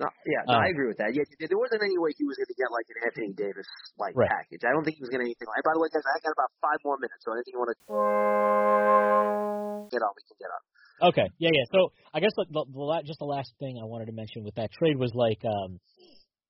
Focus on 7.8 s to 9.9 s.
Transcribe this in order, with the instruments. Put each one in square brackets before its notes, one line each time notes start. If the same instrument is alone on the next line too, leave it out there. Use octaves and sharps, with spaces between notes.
[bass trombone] G#3 [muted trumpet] C5